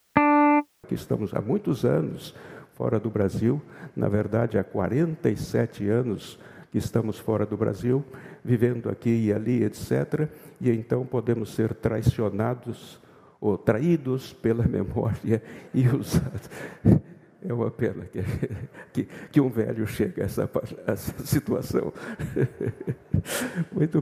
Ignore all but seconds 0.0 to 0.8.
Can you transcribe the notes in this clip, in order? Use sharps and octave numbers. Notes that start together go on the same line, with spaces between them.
D4